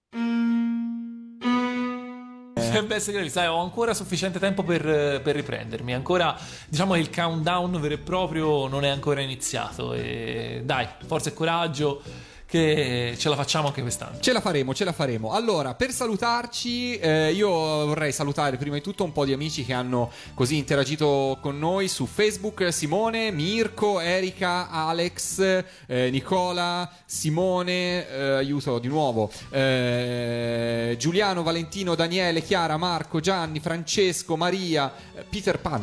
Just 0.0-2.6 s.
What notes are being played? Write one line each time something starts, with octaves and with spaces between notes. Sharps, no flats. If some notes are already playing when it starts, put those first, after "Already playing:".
A#3
B3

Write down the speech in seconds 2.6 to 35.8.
Potrebbe essere sai, ho ancora sufficiente tempo per, per riprendermi. Ancora, diciamo, il countdown vero e proprio non è ancora iniziato. E dai, forza e coraggio, che ce la facciamo anche quest'anno. Ce la faremo, ce la faremo. Allora, per salutarci, eh, io vorrei salutare prima di tutto un po' di amici che hanno così interagito con noi su Facebook: Simone, Mirko, Erika, Alex, eh, Nicola, Simone, eh, aiuto di nuovo, eh, Giuliano, Valentino, Daniele, Chiara, Marco, Gianni, Francesco, Maria, eh, Peter Pan